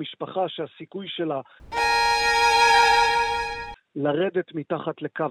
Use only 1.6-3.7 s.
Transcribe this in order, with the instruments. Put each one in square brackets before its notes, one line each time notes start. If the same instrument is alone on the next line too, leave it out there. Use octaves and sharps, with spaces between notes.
[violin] A#4 G#5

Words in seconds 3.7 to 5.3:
לרדת מתחת לקו